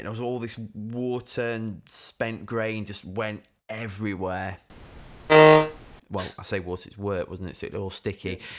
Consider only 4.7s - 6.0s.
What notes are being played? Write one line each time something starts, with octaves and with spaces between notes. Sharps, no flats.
D#3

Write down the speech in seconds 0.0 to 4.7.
And it was all this water and spent grain just went everywhere.